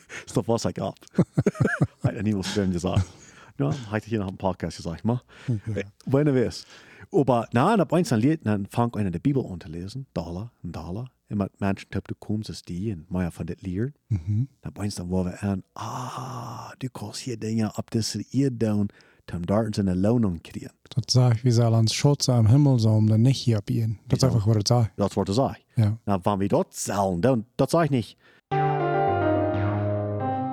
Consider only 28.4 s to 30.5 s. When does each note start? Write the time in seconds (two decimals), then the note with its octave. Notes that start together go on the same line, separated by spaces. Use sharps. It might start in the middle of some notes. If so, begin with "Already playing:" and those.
28.51 D3 G4
28.80 F4
28.94 G4
29.08 G2 F4
29.21 D#4
29.35 D4
29.54 G2
29.64 G#2
30.19 C3 C4